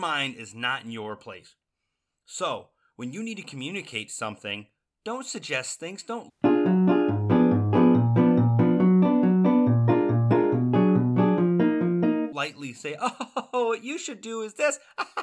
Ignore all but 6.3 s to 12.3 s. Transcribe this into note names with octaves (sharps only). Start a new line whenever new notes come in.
D4 F4 G#4
F#3
D4 F4 G#4
G#2
F3 B3 D4 G#4
G#2
F3 B3 D4 G#4
A#2
F3 B3 D4
A#2
F3 B3 D4
F#3
B3 D4
F#3
B3 D4
A#2
G#3 D4 F4 A#4
A#2
G#3 D4 F4 A#4
B2
F#3 D4 G#4
B2
F#3 D4 G#4
F3
A#3 D#4
F3
A#3 D#4